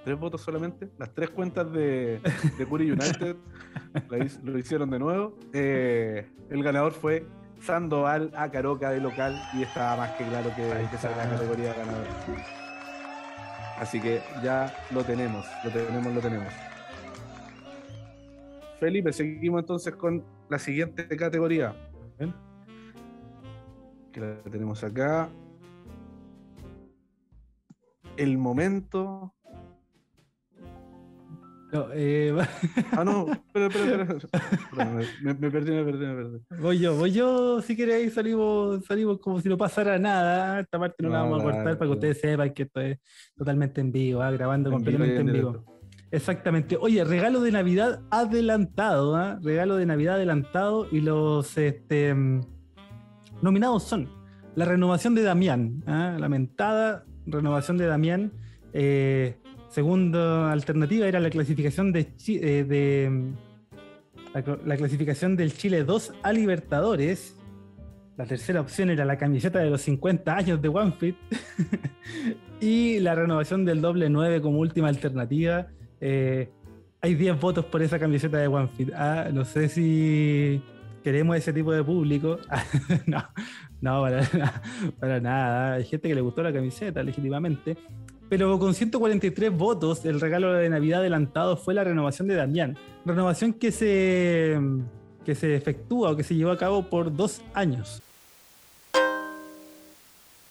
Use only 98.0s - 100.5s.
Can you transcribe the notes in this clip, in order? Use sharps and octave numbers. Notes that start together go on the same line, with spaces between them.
G3 D#4 C5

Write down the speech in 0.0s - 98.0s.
tres votos solamente, las tres cuentas de, de Curi United lo hicieron de nuevo. Eh, el ganador fue Sandoval a Caroca de local y estaba más que claro que, que esa la categoría ganador. Así que ya lo tenemos, lo tenemos, lo tenemos. Felipe, seguimos entonces con la siguiente categoría. Que la tenemos acá. El momento No, eh, Ah, no, espera, espera, espera. Me, me perdí, me perdí, me perdí. voy yo, voy yo, si queréis, salimos, salimos como si no pasara nada. Esta parte no, la vamos a cortar para que ustedes sepan que esto es totalmente en vivo, ¿ah? grabando completamente en vivo. Exactamente. Oye, regalo de Navidad adelantado, ¿ah? regalo de Navidad adelantado y los este, mm, nominados son la renovación de Damián, ¿ah? lamentada renovación de Damián. Eh, segunda alternativa era la clasificación de, eh, de la, la clasificación del Chile 2 a Libertadores. La tercera opción era la camiseta de los 50 años de OneFit. y la renovación del doble 9 como última alternativa. Eh, hay 10 votos por esa camiseta de OneFit. Ah, no sé si queremos ese tipo de público. no, no, para, para nada. Hay gente que le gustó la camiseta, legítimamente. Pero con 143 votos, el regalo de Navidad adelantado fue la renovación de Damián. Renovación que se, que se efectúa o que se llevó a cabo por dos años.